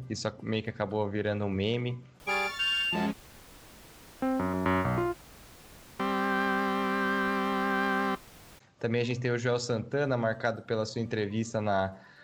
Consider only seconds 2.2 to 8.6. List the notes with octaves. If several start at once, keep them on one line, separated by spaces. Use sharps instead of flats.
G3 G#4 C#6 F6 A6 D7
G6 F7
F#2 F3 G#3 C#4 A5
C4
F#2
F#2
F#2
B1
F4
G3 C4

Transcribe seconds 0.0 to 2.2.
Isso meio que acabou virando um meme.